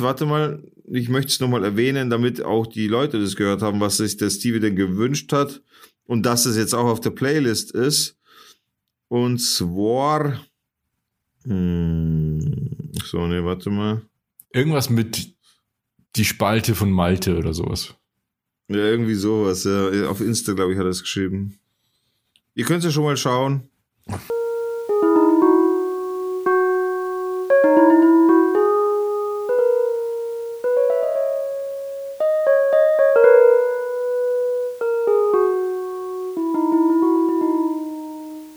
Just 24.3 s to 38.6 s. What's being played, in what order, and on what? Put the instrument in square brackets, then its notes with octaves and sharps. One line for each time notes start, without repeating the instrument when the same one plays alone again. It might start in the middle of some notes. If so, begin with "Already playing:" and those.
Already playing: [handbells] A#4
G#4
E4
D#4
E4
F#4
F#4
C#5
D#4
E4
E4
E4
F#4
G#4
B4
A#4
B4
C#5
E5
D#5
C#5
D#5
C#5
D#5
C#5
A#4
B4
A#4
G#4
F#4
E4
D#4
E4
E4
F#4
F#4
E4
D#4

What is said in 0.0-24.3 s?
Warte mal, ich möchte es nochmal erwähnen, damit auch die Leute das gehört haben, was sich der Stevie denn gewünscht hat und dass es jetzt auch auf der Playlist ist. Und zwar. Hm, so, ne, warte mal. Irgendwas mit die Spalte von Malte oder sowas. Ja, irgendwie sowas. Ja. Auf Insta, glaube ich, hat er es geschrieben. Ihr könnt ja schon mal schauen.